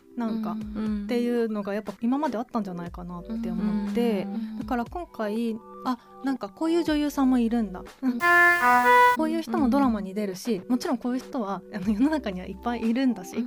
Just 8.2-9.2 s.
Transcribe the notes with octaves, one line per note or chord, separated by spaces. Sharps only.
F4
B3
B4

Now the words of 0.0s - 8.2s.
なんか、うん。っていうのがやっぱ今まであったんじゃないかなって思って、うん。だから今回あなんかこういう女優さんもいるんだ、うん。